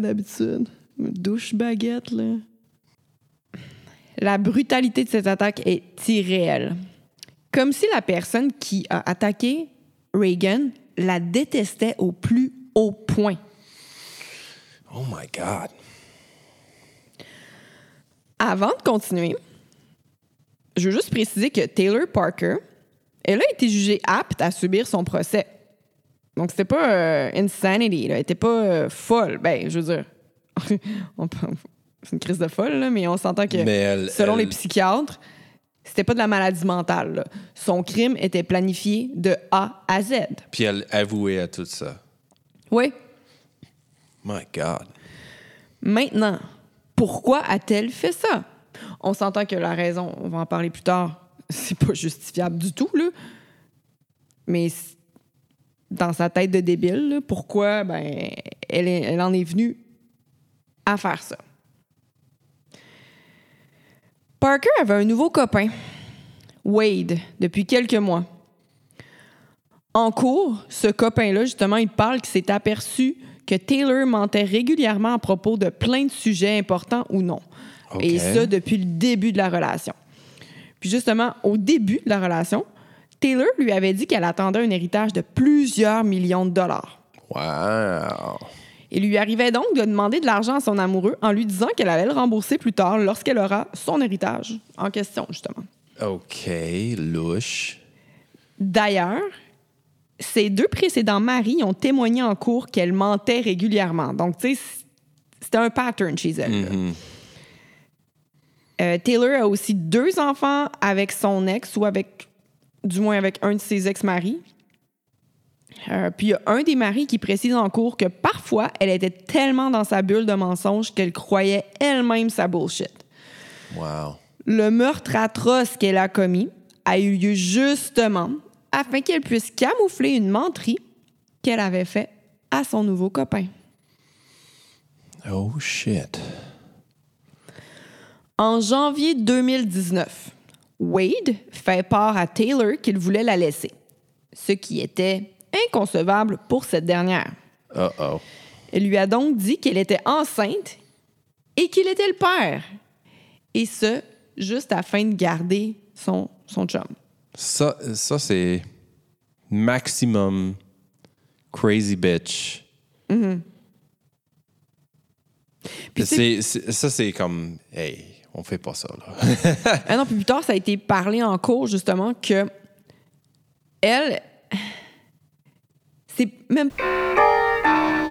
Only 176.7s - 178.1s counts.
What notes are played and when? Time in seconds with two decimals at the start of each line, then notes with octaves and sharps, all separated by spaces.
176.79 F#4 C5
177.17 G#4 A#4 D5 G5
177.64 D2 D#4 A5